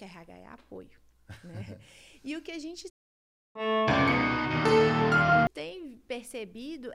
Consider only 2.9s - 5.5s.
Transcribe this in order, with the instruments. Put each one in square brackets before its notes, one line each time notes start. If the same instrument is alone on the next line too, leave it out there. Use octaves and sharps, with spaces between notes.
[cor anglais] A3
[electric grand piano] C#2 [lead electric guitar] C3 F3 [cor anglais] D5
[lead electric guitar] B2 [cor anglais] D#4 [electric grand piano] C#7
[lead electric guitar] D#2 A#2
[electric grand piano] A4
[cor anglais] F5 [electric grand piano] F6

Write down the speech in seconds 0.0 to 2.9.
que RH é apoio. Né? e o que a gente